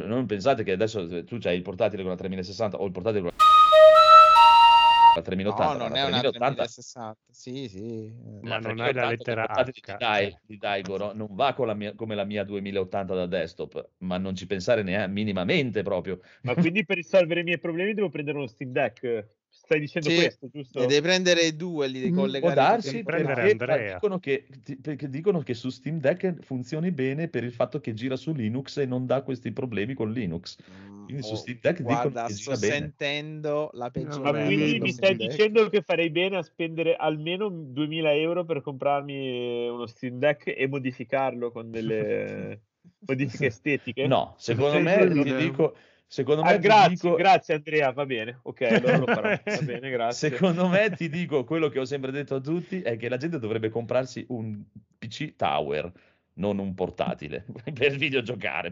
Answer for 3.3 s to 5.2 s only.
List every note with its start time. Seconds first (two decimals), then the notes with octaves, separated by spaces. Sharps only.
3.40 D#6
3.72 D#5
3.95 E6
4.35 A#5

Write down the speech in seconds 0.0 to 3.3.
non pensate che adesso tu c'hai il portatile con la 3060 o il portatile con